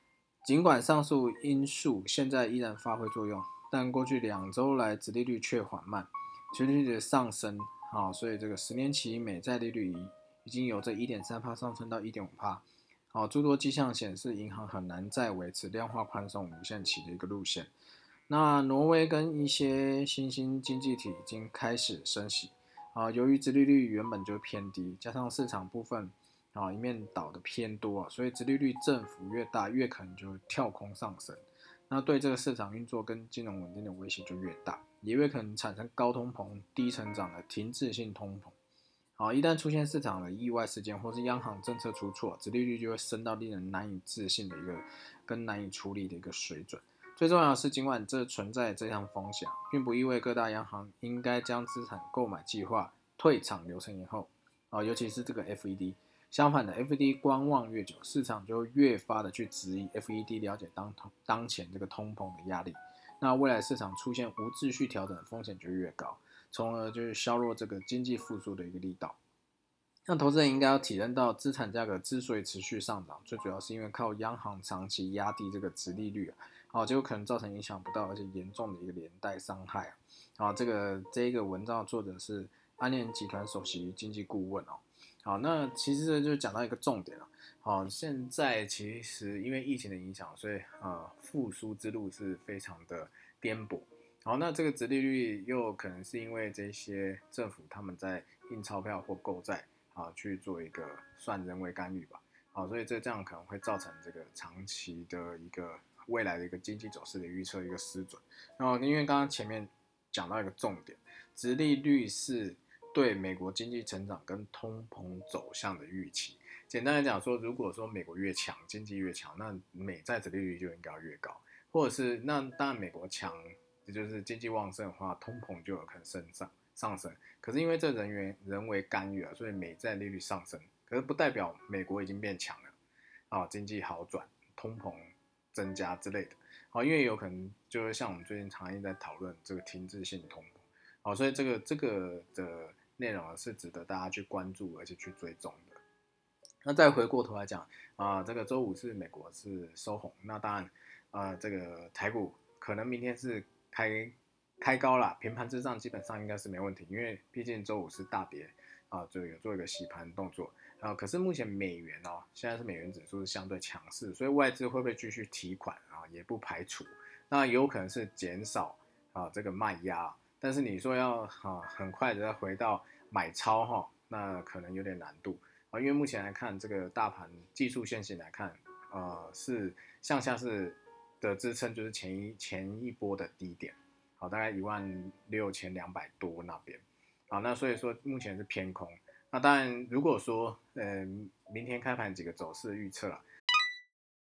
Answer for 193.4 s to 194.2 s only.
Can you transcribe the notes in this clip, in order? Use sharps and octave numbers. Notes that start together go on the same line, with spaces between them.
B5
D#6
B6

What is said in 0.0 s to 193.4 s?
尽管上述因素现在依然发挥作用，但过去两周来，殖利率却缓慢，殖利率的上升。好，所以这个十年期美债利率已经由这一点三帕上升到一点五帕。好，诸多迹象显示银行很难再维持量化宽松无限期的一个路线。那挪威跟一些新兴经济体已经开始升息。啊，由于殖利率原本就偏低，加上市场部分啊一面倒的偏多啊，所以殖利率振幅越大，越可能就跳空上升。那对这个市场运作跟金融稳定的威胁就越大。也会可能产生高通膨、低成长的停滞性通膨。好，一旦出现市场的意外事件，或是央行政策出错，殖利率就会升到令人难以置信的一个跟难以处理的一个水准。最重要的是，尽管这存在这项风险，并不意味各大央行应该将资产购买计划退场流程以后。啊，尤其是这个 FED。相反的，FED 观望越久，市场就越发的去质疑 FED 了解当通当前这个通膨的压力。那未来市场出现无秩序调整的风险就越高，从而就是削弱这个经济复苏的一个力道。那投资人应该要体认到，资产价格之所以持续上涨，最主要是因为靠央行长期压低这个殖利率啊，好，就有可能造成影响不到而且严重的一个连带伤害啊。好，这个这一个文章的作者是安联集团首席经济顾问哦。好，那其实就讲到一个重点了。好，现在其实因为疫情的影响，所以呃复苏之路是非常的颠簸。好，那这个殖利率又可能是因为这些政府他们在印钞票或购债啊去做一个算人为干预吧。好，所以这这样可能会造成这个长期的一个未来的一个经济走势的预测一个失准。然后因为刚刚前面讲到一个重点，殖利率是。对美国经济成长跟通膨走向的预期，简单来讲说，如果说美国越强，经济越强，那美债的利率就应该要越高，或者是那当然美国强，也就是经济旺盛的话，通膨就有可能升上上升。可是因为这人员人为干预啊，所以美债利率上升，可是不代表美国已经变强了啊，经济好转，通膨增加之类的。好，因为有可能就是像我们最近常常在讨论这个停滞性通膨。好，所以这个这个的内容是值得大家去关注而且去追踪的。那再回过头来讲啊，这个周五是美国是收红，那当然啊，这个台股可能明天是开开高了，平盘之上基本上应该是没问题，因为毕竟周五是大跌啊，就有做一个洗盘动作啊。可是目前美元哦，现在是美元指数是相对强势，所以外资会不会继续提款啊？也不排除。那有可能是减少啊这个卖压，但是你说要啊很快的再回到买超哈，那可能有点难度啊。因为目前来看，这个大盘技术线型来看，呃是向下是的支撑，就是前一前一波的低点，好，大概一万六千两百多那边。好，那所以说目前是偏空。那当然，如果说，嗯，明天开盘几个走势预测了，